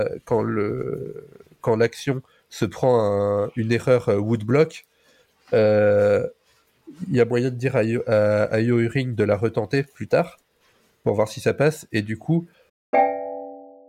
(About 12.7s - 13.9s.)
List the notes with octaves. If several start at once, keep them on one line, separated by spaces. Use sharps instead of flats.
C#4 B4 D5 E5 G5 G#5